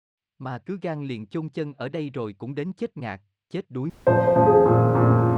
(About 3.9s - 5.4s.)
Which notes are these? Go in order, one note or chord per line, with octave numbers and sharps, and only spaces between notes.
F3 C5
C5
F3
G#4
A#2
A#2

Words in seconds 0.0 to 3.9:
Mà cứ gan liền chôn chân ở đây rồi cũng đến chết ngạt, chết đuối